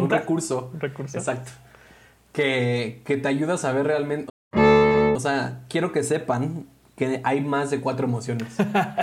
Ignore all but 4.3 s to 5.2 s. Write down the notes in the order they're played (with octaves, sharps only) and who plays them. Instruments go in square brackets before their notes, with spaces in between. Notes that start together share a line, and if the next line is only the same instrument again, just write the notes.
[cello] D2 A4